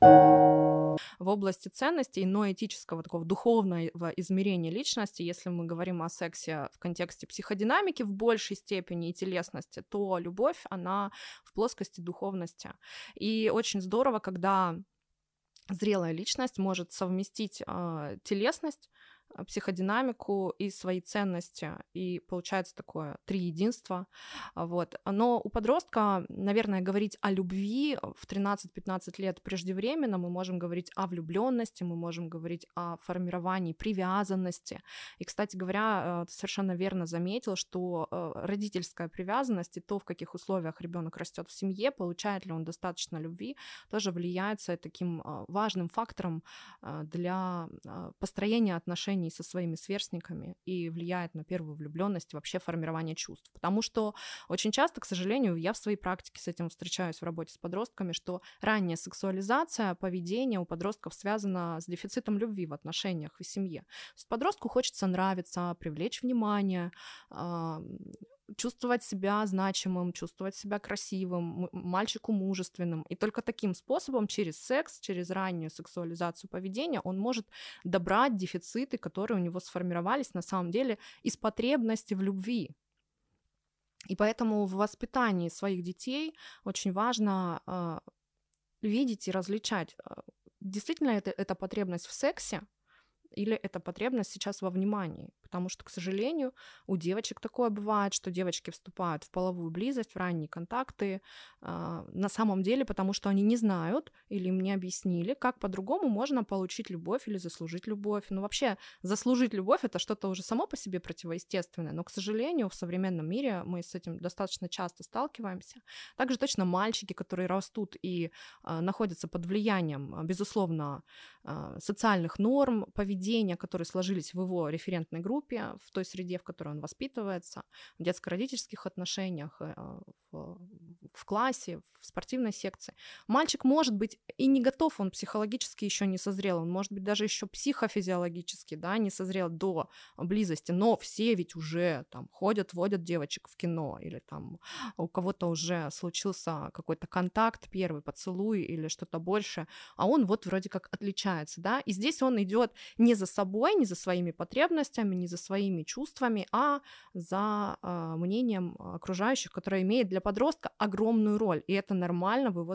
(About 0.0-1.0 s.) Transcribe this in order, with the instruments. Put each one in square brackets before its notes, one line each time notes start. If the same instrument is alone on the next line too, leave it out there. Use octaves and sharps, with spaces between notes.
[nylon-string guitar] D#3 C#5 F#5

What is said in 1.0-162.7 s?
в области ценностей, но этического, такого духовного измерения личности, если мы говорим о сексе в контексте психодинамики в большей степени и телесности, то любовь, она в плоскости духовности. И очень здорово, когда зрелая личность может совместить э, телесность психодинамику и свои ценности, и получается такое три единства. Вот. Но у подростка, наверное, говорить о любви в 13-15 лет преждевременно, мы можем говорить о влюбленности, мы можем говорить о формировании привязанности. И, кстати говоря, э, ты совершенно верно заметил, что э, родительская привязанность и то, в каких условиях ребенок растет в семье, получает ли он достаточно любви, тоже влияется таким важным фактором для построения отношений отношений со своими сверстниками и влияет на первую влюбленность вообще формирование чувств. Потому что очень часто, к сожалению, я в своей практике с этим встречаюсь в работе с подростками, что ранняя сексуализация поведения у подростков связана с дефицитом любви в отношениях и семье. То есть подростку хочется нравиться, привлечь внимание, чувствовать себя значимым, чувствовать себя красивым, мальчику мужественным. И только таким способом, через секс, через раннюю сексуализацию поведения, он может добрать дефициты, которые у него сформировались на самом деле из потребности в любви. И поэтому в воспитании своих детей очень важно э, видеть и различать, э, действительно это, это потребность в сексе, или это потребность сейчас во внимании. Потому что, к сожалению, у девочек такое бывает, что девочки вступают в половую близость, в ранние контакты э, на самом деле, потому что они не знают или им не объяснили, как по-другому можно получить любовь или заслужить любовь. Ну, вообще, заслужить любовь это что-то уже само по себе противоестественное, но, к сожалению, в современном мире мы с этим достаточно часто сталкиваемся. Также точно мальчики, которые растут и э, находятся под влиянием, безусловно, э, социальных норм, поведения, которые сложились в его референтной группе, группе, в той среде, в которой он воспитывается, в детско-родительских отношениях, э, в, классе, в спортивной секции. Мальчик может быть и не готов, он психологически еще не созрел, он может быть даже еще психофизиологически, да, не созрел до близости, но все ведь уже там ходят, водят девочек в кино, или там у кого-то уже случился какой-то контакт, первый поцелуй или что-то больше, а он вот вроде как отличается, да, и здесь он идет не за собой, не за своими потребностями, не за своими чувствами, а за э, мнением окружающих, которое имеет для подростка огромную роль, и это нормально в его